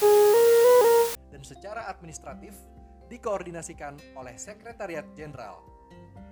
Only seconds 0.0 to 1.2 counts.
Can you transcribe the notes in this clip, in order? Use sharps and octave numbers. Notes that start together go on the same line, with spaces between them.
G#4
A#4
B4
G#4
A#4